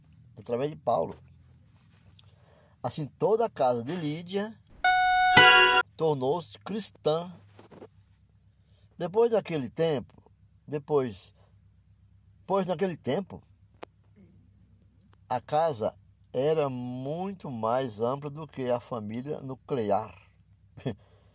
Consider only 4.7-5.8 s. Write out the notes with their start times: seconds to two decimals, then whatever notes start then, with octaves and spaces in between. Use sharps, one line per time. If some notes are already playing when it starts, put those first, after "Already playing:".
4.85 F#5
5.37 F#4 B4 F6 G#6